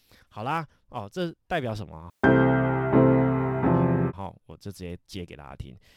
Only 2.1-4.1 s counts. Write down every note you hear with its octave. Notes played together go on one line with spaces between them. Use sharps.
C2 C3 E3 A3 C4 G6
C2 C3 E3 A3 C4
E2 C3 F3